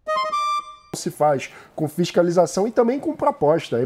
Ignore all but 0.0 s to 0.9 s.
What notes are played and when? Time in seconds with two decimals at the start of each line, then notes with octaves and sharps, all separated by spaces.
0.08 D#5
0.16 C6
0.24 D#5
0.32 D6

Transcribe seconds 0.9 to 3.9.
se faz com fiscalização e também com proposta. É